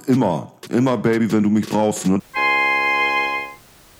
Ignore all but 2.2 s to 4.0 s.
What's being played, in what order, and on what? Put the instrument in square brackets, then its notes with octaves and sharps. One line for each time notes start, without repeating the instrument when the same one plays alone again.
[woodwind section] C#2 G#5 C6